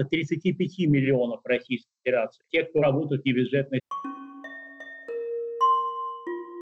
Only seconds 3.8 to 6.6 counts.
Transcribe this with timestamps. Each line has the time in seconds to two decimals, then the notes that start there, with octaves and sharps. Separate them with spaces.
3.91 C#6
4.04 C#4
4.44 E5
4.80 E5
5.08 A#4
5.61 C6
6.27 F4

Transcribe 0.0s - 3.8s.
35 миллионов в Российской Федерации, те, кто работают в небюджетной